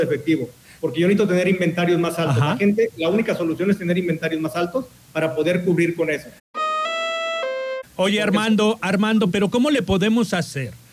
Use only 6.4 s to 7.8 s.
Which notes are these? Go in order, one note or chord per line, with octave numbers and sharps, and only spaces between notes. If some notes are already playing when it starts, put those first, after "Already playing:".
D#5
E5
C5